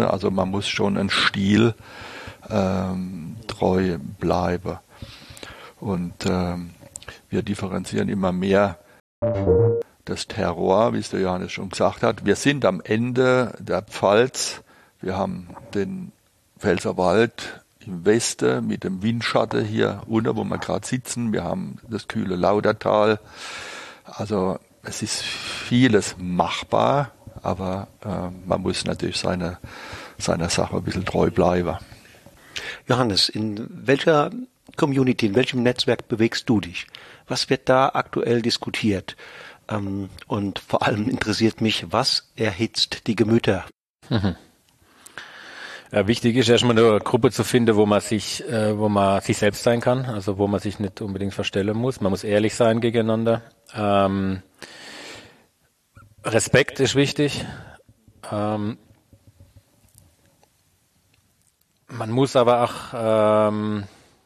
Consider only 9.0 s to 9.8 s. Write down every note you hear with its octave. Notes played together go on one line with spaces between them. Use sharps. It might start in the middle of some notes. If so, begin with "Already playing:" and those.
A2 D5
G2
F2 A#4
A2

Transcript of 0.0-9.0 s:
Also man muss schon einen Stil ähm, treu bleiben. Und ähm, wir differenzieren immer mehr